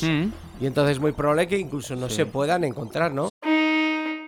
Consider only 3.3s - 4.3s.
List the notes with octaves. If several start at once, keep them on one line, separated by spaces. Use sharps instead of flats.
D#4